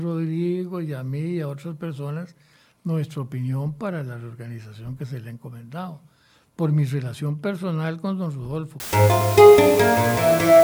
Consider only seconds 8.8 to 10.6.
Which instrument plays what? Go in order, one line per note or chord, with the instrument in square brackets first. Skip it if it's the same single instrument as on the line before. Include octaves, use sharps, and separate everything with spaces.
[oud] G#2
F4
G#4
D4
A#3
A#2
E3
E3